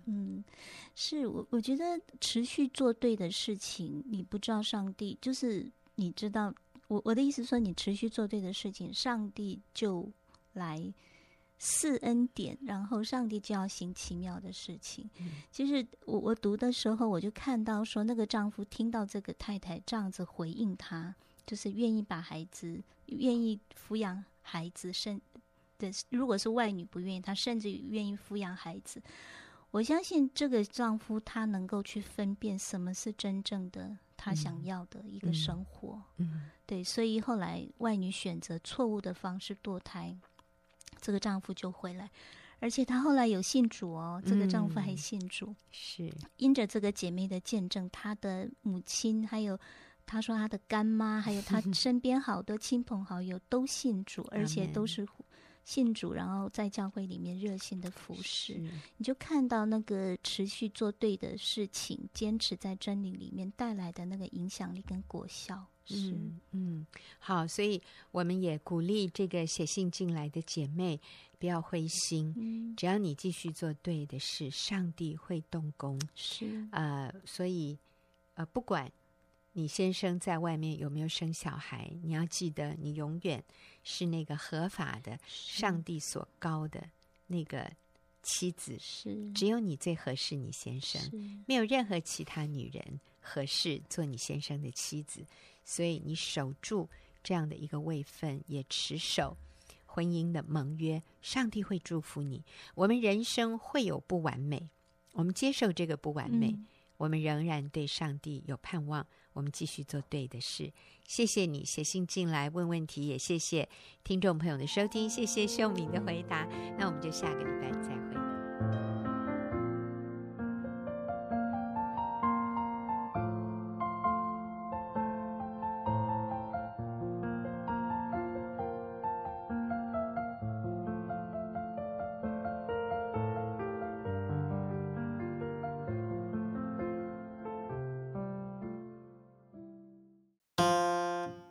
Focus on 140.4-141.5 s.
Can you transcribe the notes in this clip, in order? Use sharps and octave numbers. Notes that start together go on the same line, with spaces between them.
F3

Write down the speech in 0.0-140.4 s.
嗯，是我我觉得持续做对的事情，你不知道上帝就是你知道，我我的意思说，你持续做对的事情，上帝就来。赐恩典，然后上帝就要行奇妙的事情。嗯、其实我我读的时候，我就看到说，那个丈夫听到这个太太这样子回应他，就是愿意把孩子，愿意抚养孩子，甚的如果是外女不愿意，她甚至愿意抚养孩子。我相信这个丈夫他能够去分辨什么是真正的他想要的一个生活。嗯，嗯对，所以后来外女选择错误的方式堕胎。这个丈夫就回来，而且她后来有信主哦。这个丈夫还信主，嗯、是因着这个姐妹的见证，她的母亲，还有他说他的干妈，还有他身边好多亲朋好友都信主， 而且都是信主，然后在教会里面热心的服侍。你就看到那个持续做对的事情，坚持在真理里面带来的那个影响力跟果效。是，嗯，嗯，好，所以我们也鼓励这个写信进来的姐妹不要灰心，嗯，只要你继续做对的事，上帝会动工。是，呃，所以，呃，不管你先生在外面有没有生小孩，你要记得，你永远是那个合法的，上帝所高的那个。妻子是。只有你最合适，你先生没有任何其他女人合适做你先生的妻子，所以你守住这样的一个位分，也持守婚姻的盟约，上帝会祝福你。我们人生会有不完美，我们接受这个不完美，嗯、我们仍然对上帝有盼望，我们继续做对的事。谢谢你写信进来问问题，也谢谢听众朋友的收听，谢谢秀敏的回答。那我们就下个礼拜再会。